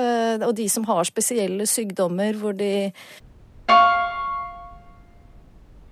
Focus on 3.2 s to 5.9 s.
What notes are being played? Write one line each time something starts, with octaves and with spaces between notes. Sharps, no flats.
F5 C#6